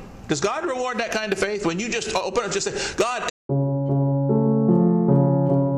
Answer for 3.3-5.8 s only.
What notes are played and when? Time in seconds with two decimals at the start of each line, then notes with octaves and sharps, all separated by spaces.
3.49 C#3
3.89 C#3
4.29 A3
4.68 F3
5.08 C#3
5.49 C#3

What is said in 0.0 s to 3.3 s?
Does God reward that kind of faith when you just open up, just say, God,